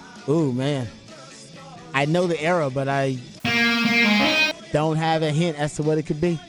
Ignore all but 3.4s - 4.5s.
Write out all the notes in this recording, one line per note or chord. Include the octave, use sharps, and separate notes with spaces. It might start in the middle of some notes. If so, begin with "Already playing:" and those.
A#3
A#3
G#3
C#4
D#4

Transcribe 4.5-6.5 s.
don't have a hint as to what it could be.